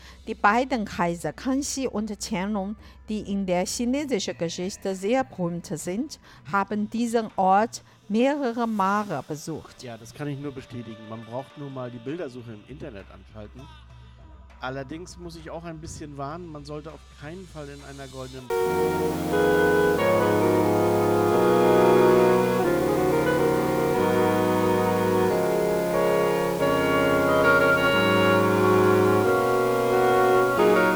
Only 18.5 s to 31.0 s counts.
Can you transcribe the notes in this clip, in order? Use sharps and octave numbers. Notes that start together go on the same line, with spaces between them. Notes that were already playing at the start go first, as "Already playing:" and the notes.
Already playing: F#4 A#4
F2 D#3 A#3
G#4 B4
G#2 F3 B3 D#4 A#4 C#5
G#4 B4
F#4 A#4
F4 G#4
B2 F#3 A#3 D#4
F#4
D#2 C#3 F3 F4
F#4
G#4
F#4
A#4
B4
F#4 A#4
G#2 F#3 B3 D#4
F#4 A#4
C#3 F3 G#3
A#4 C#5
F2 C#3 G#3 C#4 A#4 C#5
B4 D#5
A#4 C#5
A#4 C#5
A#4 C#5
G#2 F#3 C#4
F#4
B2 A#3 C#4
F#4
A#2 F#3 A#3 D#4 F4 G#4
A#4 C#5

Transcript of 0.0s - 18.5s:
Die beiden Kaiser Kangxi und Qianlong, die in der chinesischen Geschichte sehr berühmt sind, haben diesen Ort mehrere Male besucht. Ja, das kann ich nur bestätigen. Man braucht nur mal die Bildersuche im Internet anschalten. Allerdings muss ich auch ein bisschen warnen, man sollte auf keinen Fall in einer goldenen